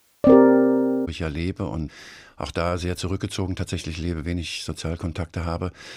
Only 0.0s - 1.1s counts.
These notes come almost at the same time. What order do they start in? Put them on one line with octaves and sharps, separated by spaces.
D5 C4 A#4 G4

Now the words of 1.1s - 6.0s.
ich ja lebe und auch da sehr zurückgezogen tatsächlich lebe, wenig Sozialkontakte habe.